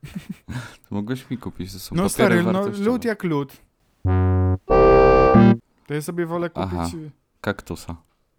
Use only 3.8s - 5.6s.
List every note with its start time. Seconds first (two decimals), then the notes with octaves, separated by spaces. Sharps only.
4.05 F#2
4.70 E1 C2 G4
5.34 A#2 G3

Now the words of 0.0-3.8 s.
To mogłeś mi kupić, to są No stary, no lód jak lód.